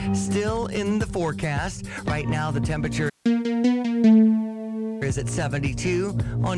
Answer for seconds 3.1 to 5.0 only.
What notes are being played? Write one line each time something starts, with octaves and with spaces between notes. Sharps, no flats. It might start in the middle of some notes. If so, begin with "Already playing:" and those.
A#3
A#3
B3
A#3
A3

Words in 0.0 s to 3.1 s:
still in the forecast. Right now, the temperature